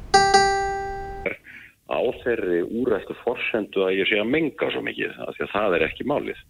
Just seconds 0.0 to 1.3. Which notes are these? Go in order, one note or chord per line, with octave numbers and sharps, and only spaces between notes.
G4
G4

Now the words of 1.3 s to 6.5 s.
er á þeirri úrættu forsendu að ég sé að menga svo mikið því að það er ekki málið.